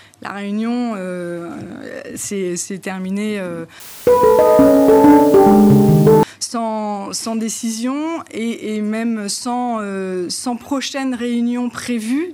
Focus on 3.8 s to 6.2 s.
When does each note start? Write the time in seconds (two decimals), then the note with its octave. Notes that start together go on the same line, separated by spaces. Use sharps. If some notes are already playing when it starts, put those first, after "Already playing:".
4.07 B4
4.23 A4
4.39 D#5
4.59 C#4
4.88 A4
5.04 D4
5.34 G4
5.46 G#3
5.70 C#3
5.88 D#3
6.07 A4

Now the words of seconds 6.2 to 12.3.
sans, décision et, même sans, euh, sans prochaine réunion prévue.